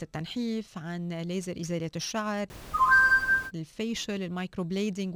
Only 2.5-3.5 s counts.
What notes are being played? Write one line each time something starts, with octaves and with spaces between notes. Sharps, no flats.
D#6
C6
D#6
G6